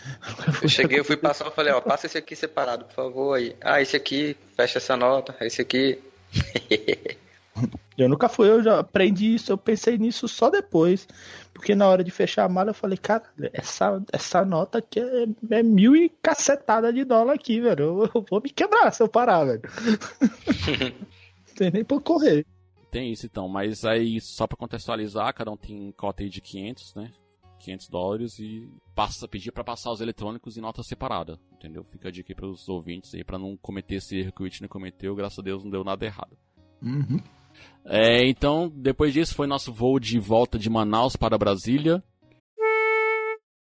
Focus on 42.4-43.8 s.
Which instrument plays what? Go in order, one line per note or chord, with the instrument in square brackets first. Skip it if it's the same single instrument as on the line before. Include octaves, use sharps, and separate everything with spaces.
[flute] A4